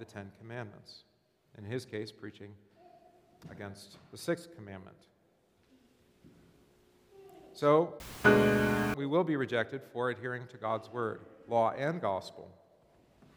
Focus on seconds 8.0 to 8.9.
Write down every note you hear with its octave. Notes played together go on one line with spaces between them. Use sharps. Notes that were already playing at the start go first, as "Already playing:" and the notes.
D2 B2 G#3 D4 D#5 F#6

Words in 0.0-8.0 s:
Ten Commandments. In his case, preaching against the sixth commandment. So